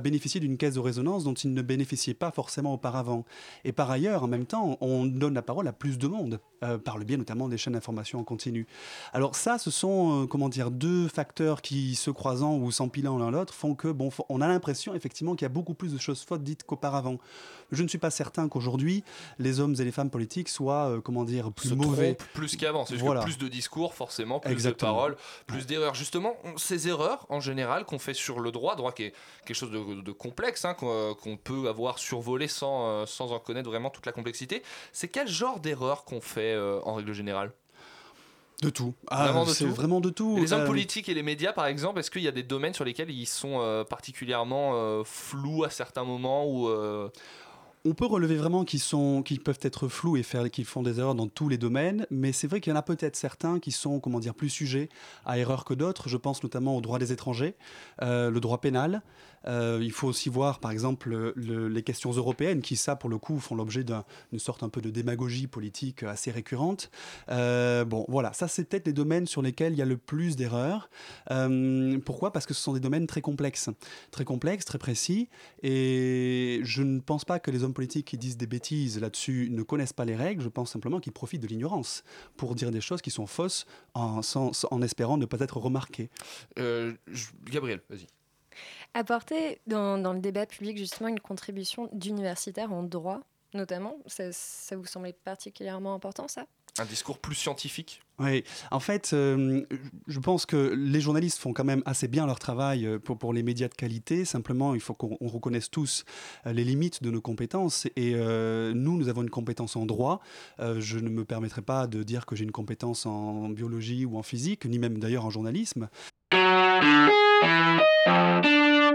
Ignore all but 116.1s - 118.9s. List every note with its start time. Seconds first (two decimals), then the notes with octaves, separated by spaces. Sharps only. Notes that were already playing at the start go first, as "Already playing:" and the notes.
116.33 F#3
116.82 D3
117.07 G#4
117.42 E3
117.78 D#5
118.06 F2
118.44 D4